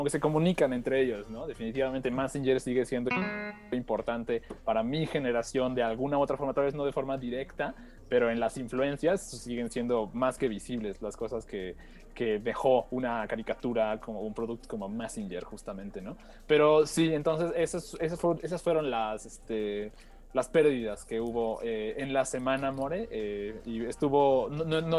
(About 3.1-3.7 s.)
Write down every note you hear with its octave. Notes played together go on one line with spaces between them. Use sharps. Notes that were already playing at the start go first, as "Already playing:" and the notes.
B3
F#3
G#3